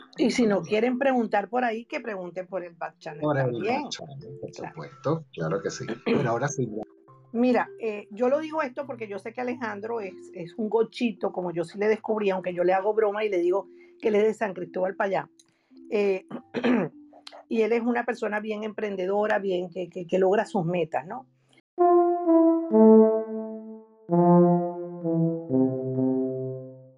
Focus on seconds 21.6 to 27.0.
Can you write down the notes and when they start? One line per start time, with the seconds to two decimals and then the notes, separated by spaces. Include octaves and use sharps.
21.79 F4
22.26 E4
22.72 A3
24.10 F3
25.03 E3
25.50 C3
25.96 C3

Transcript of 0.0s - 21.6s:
Y si no quieren preguntar por ahí, que pregunten por el back channel por también. por supuesto, claro que sí. Pero ahora sí. Mira, eh, yo lo digo esto porque yo sé que Alejandro es, es, un gochito, como yo sí le descubrí, aunque yo le hago broma y le digo que él es de San Cristóbal para allá. Eh, y él es una persona bien emprendedora, bien que, que, logra sus metas, ¿no?